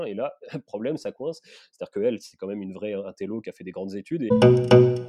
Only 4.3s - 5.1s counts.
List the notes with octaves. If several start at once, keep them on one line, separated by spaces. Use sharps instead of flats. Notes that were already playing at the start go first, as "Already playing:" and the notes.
Already playing: A2 B4
B2
B2